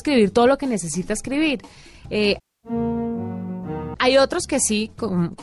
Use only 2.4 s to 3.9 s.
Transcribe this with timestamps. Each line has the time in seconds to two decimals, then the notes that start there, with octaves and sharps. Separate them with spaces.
2.66 E2 C#3 A#3
3.15 G#2 F#3
3.63 E2 B2 D#3